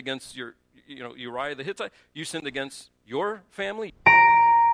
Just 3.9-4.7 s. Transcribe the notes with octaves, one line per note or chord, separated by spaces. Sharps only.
A#5 A#6 D7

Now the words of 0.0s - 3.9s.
against your, you know, Uriah the Hittite. You sinned against your family.